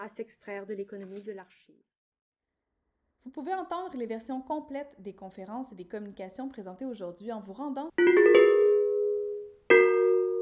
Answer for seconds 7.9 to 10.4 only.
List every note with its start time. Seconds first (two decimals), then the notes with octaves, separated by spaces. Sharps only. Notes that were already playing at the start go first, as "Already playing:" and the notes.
7.98 F4
8.07 F#4
8.17 G#4
8.26 A#4
8.35 G#4 B4
9.70 F#4 A#4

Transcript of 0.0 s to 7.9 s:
à s'extraire de l'économie de l'archive. Vous pouvez entendre les versions complètes des conférences et des communications présentées aujourd'hui en vous rendant